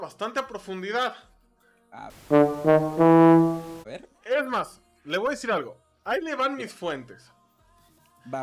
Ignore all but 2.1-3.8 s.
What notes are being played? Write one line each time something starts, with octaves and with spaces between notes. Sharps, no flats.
D3
D#3
E3